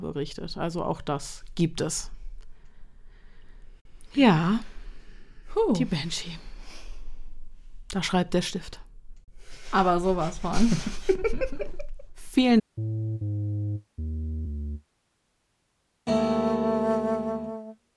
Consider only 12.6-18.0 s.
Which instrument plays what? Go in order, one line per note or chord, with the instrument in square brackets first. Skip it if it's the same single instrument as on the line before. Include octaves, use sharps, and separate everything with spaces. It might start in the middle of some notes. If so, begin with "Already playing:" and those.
[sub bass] A2
G#2
D#2
D2
[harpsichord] D#2 G#2 E4 [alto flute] A3